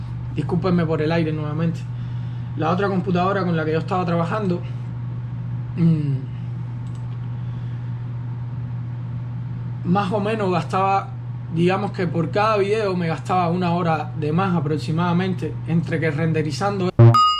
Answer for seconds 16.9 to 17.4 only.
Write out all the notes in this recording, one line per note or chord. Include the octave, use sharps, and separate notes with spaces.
A#2
D#6